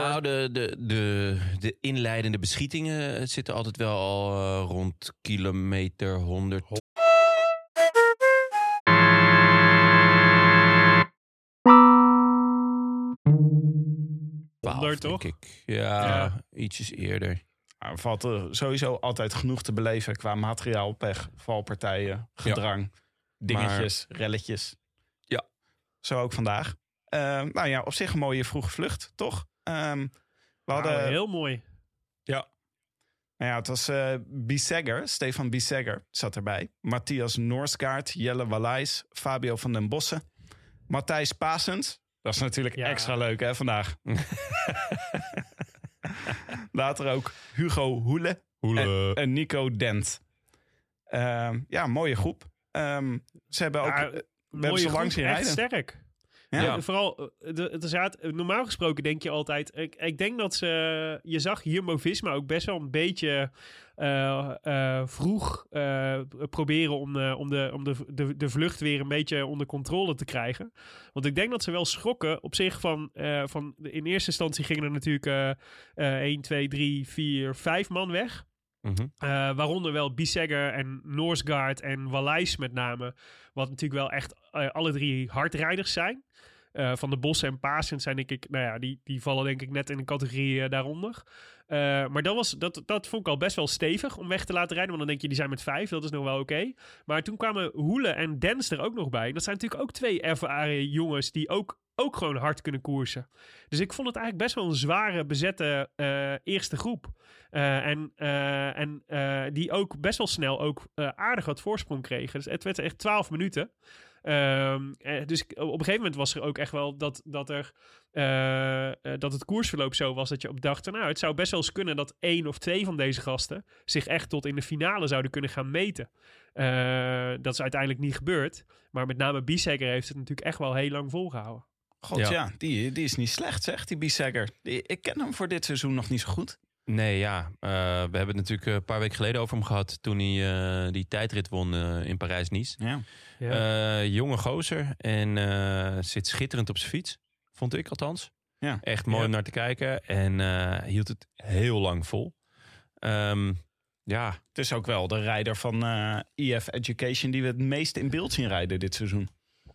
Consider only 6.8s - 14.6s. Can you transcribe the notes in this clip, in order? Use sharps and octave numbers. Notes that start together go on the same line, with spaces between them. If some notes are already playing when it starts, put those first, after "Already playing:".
E5
E5
A#4
C5
G#5
G#2 E3 F3 C#5 A5 C6
B3 A#5 B5 D6 E6
D3 D#3